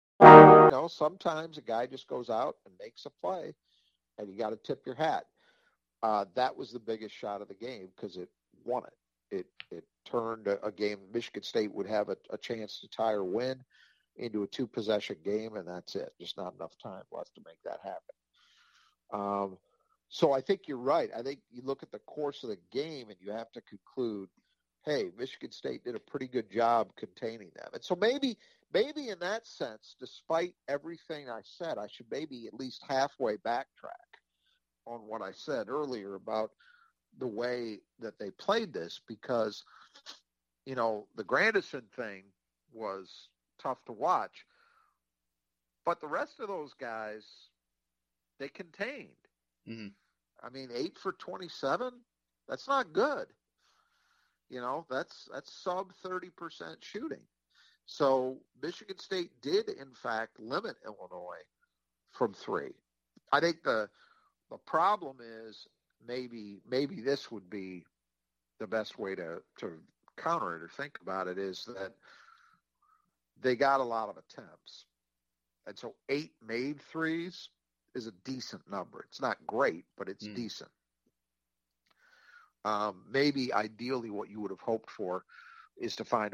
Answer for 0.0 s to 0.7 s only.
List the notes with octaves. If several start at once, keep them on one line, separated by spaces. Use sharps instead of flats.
D#3 G3 A#3 D#4 F#4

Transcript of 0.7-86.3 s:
know, sometimes a guy just goes out and makes a play and you got to tip your hat. Uh, that was the biggest shot of the game because it won it. It it turned a, a game. Michigan State would have a, a chance to tie or win into a two possession game, and that's it. Just not enough time left to make that happen. Um, so I think you're right. I think you look at the course of the game and you have to conclude, hey, Michigan State did a pretty good job containing them. And so maybe maybe in that sense, despite everything I said, I should maybe at least halfway backtrack on what I said earlier about the way that they played this because you know the Grandison thing was tough to watch, but the rest of those guys they contained. Mm-hmm. I mean, eight for twenty-seven. That's not good. You know, that's that's sub thirty percent shooting. So Michigan State did, in fact, limit Illinois from three. I think the the problem is maybe maybe this would be the best way to to counter it or think about it is that they got a lot of attempts. And so eight made threes is a decent number. It's not great, but it's Mm. decent. Um, maybe ideally what you would have hoped for is to find